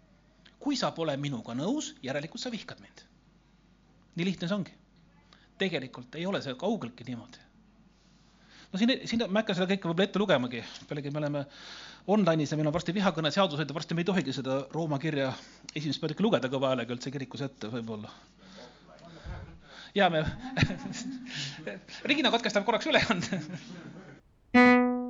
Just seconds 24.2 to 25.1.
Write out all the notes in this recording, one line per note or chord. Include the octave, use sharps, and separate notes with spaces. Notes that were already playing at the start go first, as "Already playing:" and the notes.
B3